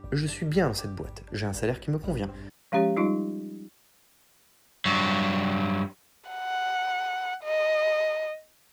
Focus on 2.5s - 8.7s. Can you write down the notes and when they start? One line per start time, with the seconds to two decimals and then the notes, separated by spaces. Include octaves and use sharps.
2.72 F3 G#3 C#4 G4 C#5
2.96 G3 D#4 F4
4.85 G2 F#3
6.30 F#5
7.44 D#5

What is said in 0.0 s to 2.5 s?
Je suis bien dans cette boîte. J'ai un salaire qui me convient.